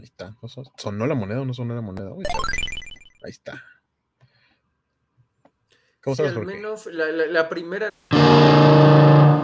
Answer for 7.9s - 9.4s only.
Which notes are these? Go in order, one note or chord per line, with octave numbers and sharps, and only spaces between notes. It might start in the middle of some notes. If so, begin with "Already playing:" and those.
D3 A#3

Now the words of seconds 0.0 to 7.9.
está. ¿Sonó la moneda o no sonó la moneda? ahí está. ¿Cómo sí, al menos la, primera